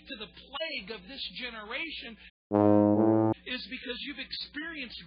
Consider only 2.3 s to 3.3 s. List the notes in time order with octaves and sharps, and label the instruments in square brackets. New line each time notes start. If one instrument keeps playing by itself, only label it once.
[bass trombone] G#2
A2